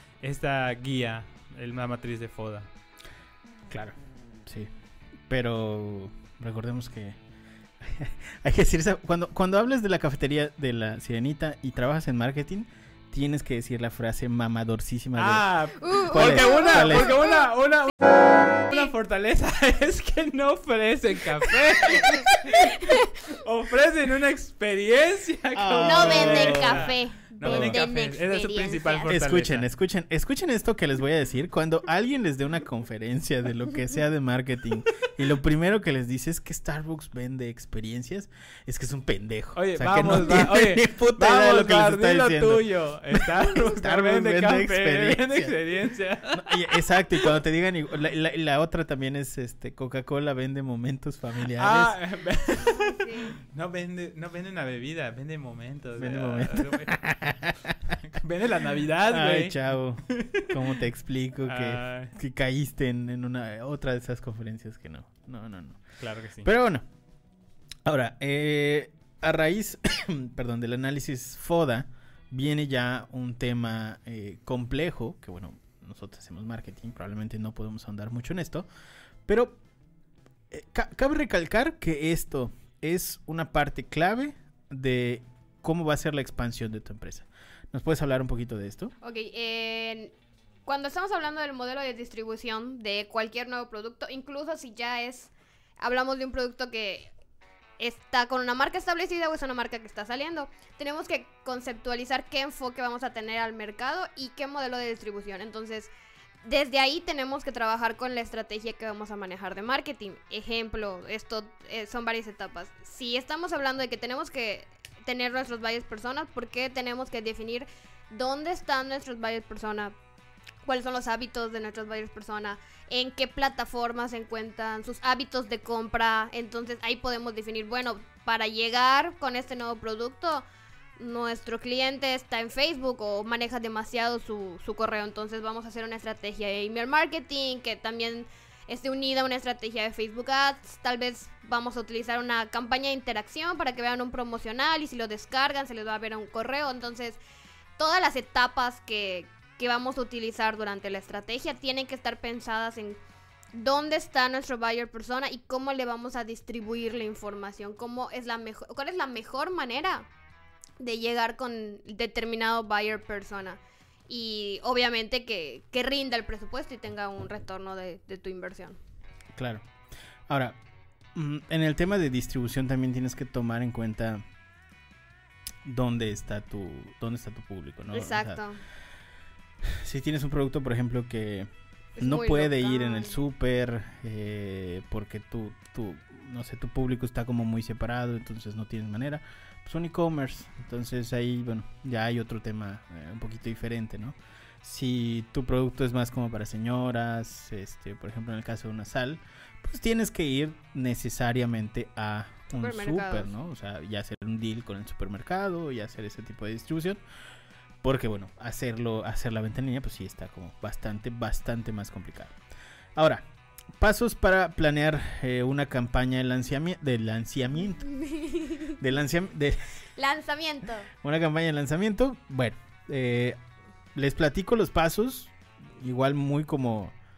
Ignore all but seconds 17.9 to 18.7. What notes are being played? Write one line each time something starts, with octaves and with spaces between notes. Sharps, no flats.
G#2 F#3 C#4 E4 B4
E5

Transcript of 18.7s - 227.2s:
una fortaleza es que no ofrecen café. ofrecen una experiencia. Ah. No venden café. No venden café. Esa es su principal experiencias. fortaleza. Escuchen, escuchen, escuchen esto que les voy a decir. Cuando alguien les dé una conferencia de lo que sea de marketing y lo primero que les dice es que Starbucks vende experiencias, es que es un pendejo. Oye, O sea, vamos, que no va- tiene oye, ni puta idea de vamos, lo que les Bar, está di lo diciendo. tuyo. Starbucks, Starbucks vende vende café, experiencia. vende experiencia. No, y- exacto, y cuando te digan, la, la- la otra también es este Coca-Cola vende momentos familiares. Ah, Sí. no vende, no vende una bebida, vende momentos. Vende momentos. Vende la Navidad, Ay, güey. chavo, ¿cómo te explico que, Ay. que caíste en, en una otra de esas conferencias que no? No, no, no. Claro que sí. Pero bueno, ahora, eh, a raíz, perdón, del análisis FODA, viene ya un tema eh, complejo, que bueno, nosotros hacemos marketing, probablemente no podemos ahondar mucho en esto, pero eh, ca- cabe recalcar que esto es una parte clave de cómo va a ser la expansión de tu empresa. ¿Nos puedes hablar un poquito de esto? Ok, cuando estamos hablando del modelo de distribución de cualquier nuevo producto, incluso si ya es, hablamos de un producto que está con una marca establecida o es una marca que está saliendo, tenemos que conceptualizar qué enfoque vamos a tener al mercado y qué modelo de distribución. Entonces, desde ahí tenemos que trabajar con la estrategia que vamos a manejar de marketing. Ejemplo, esto eh, son varias etapas. Si estamos hablando de que tenemos que tener nuestros buyers personas, ¿por qué tenemos que definir dónde están nuestros buyers persona? ¿Cuáles son los hábitos de nuestros buyers persona? ¿En qué plataformas se encuentran sus hábitos de compra? Entonces ahí podemos definir, bueno, para llegar con este nuevo producto, nuestro cliente está en Facebook o maneja demasiado su, su correo. Entonces vamos a hacer una estrategia de email marketing que también esté unida a una estrategia de Facebook Ads. Tal vez vamos a utilizar una campaña de interacción para que vean un promocional y si lo descargan se les va a ver un correo. Entonces todas las etapas que, que vamos a utilizar durante la estrategia tienen que estar pensadas en dónde está nuestro buyer persona y cómo le vamos a distribuir la información, cómo es la mejor, cuál es la mejor manera de llegar con determinado buyer persona. Y obviamente que, que rinda el presupuesto y tenga un retorno de, de tu inversión. Claro. Ahora, mm, en el tema de distribución también tienes que tomar en cuenta dónde está tu, dónde está tu público, ¿no? O sea, Exacto. si tienes un producto, por ejemplo, que Es no puede ir en el súper eh, porque tu, tu, no sé, tu público está como muy separado, entonces no tienes manera. Pues un e-commerce, entonces ahí, bueno, ya hay otro tema eh, un poquito diferente, ¿no? Si tu producto es más como para señoras, este, por ejemplo en el caso de una sal, pues tienes que ir necesariamente a un super, ¿no? O sea, ya hacer un deal con el supermercado y hacer ese tipo de distribución. Porque bueno, hacerlo, hacer la venta en línea, pues sí está como bastante, bastante más complicado. Ahora, pasos para planear eh, una campaña de lanzamiento, de lanzamiento, de Lanzamiento. una campaña de lanzamiento. Bueno, eh, les platico los pasos, igual muy como